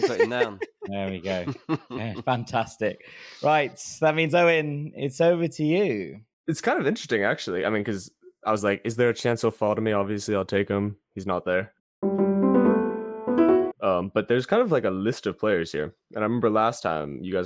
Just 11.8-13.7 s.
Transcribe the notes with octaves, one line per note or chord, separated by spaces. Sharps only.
G3
G3
C4
B3
A3
B3
E4
F#4